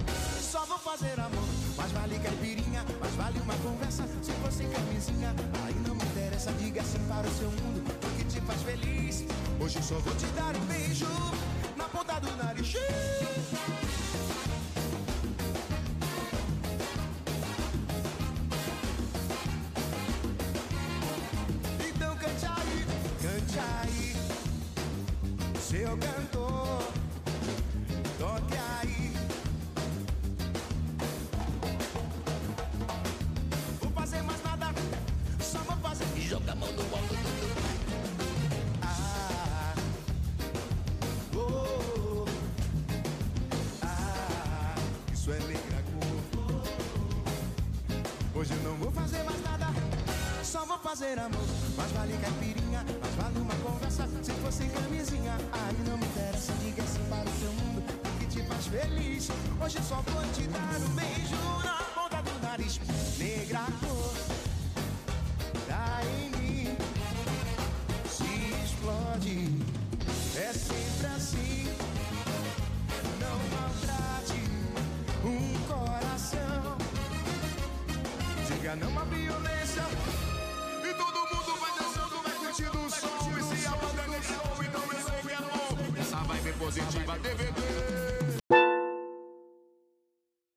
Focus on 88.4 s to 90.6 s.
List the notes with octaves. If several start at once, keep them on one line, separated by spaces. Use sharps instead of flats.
F4 B4 A5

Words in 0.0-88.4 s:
só vou fazer amor. Mas vale caipirinha, mas vale uma conversa. Se fosse camisinha, aí não me interessa. Diga assim para o seu mundo que te faz feliz. Hoje só vou te dar um beijo na ponta do nariz. Então cante aí, cante aí, seu cantor. Toque aí. Vou fazer mais nada, só vou fazer. Joga a mão no fazer amor. Mas vale caipirinha, mas vale uma conversa. Se fosse camisinha, aí não me interessa. Diga assim para o seu mundo o que te faz feliz. Hoje só vou te dar um beijo na ponta do nariz. Negra cor, em mim. explode. É sempre assim. Não maltrate um coração. Diga não à violência. Positiva DVD.